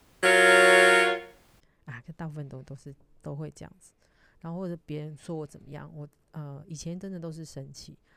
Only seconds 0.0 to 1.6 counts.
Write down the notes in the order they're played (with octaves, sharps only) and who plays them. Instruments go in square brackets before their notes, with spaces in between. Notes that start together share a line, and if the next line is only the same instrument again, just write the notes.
[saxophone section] F#3 F4 A#4 C#5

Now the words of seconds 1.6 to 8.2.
啊，可大部分都都是都会这样子，然后或者别人说我怎么样，我呃以前真的都是生气，